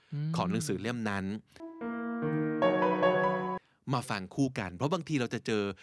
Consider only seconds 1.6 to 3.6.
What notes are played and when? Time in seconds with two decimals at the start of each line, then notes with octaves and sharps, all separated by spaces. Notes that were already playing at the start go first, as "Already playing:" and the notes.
Already playing: E4
1.81 A#3
2.22 D#3
2.62 F#3 C#5
2.82 B4
3.02 F#3 C#5
3.23 B5